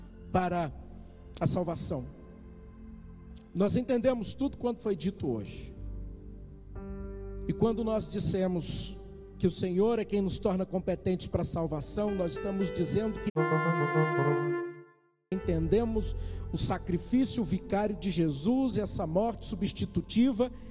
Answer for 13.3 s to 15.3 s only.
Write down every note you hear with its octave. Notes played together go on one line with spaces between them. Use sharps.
D#3 F4
D#3
E3
D3
D#3
C#3
D3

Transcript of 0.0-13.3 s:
para a salvação. Nós entendemos tudo quanto foi dito hoje. E quando nós dissemos que o Senhor é quem nos torna competentes para a salvação, nós estamos dizendo que